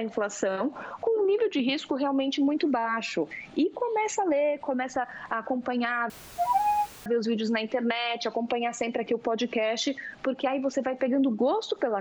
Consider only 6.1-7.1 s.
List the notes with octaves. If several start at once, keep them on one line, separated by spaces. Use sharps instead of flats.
F5
B5
G5
G#5